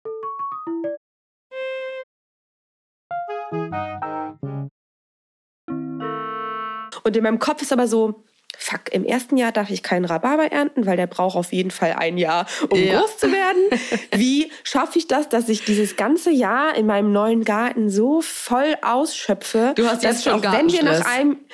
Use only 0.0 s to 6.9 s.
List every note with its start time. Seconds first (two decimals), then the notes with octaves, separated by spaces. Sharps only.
0.05 A4
0.23 C#6
0.39 C#6
0.52 D#6
0.67 E4
0.84 D5
1.54 C5
3.11 F5
3.28 G#4
3.52 E3 E4 G#4
3.71 G2 D#4 F#5
4.02 G#2 D#3 G5 A#5 E6
4.43 C#3 G3 G#3
5.68 D#3 C4 E4
6.00 A3 A4 A#4 F5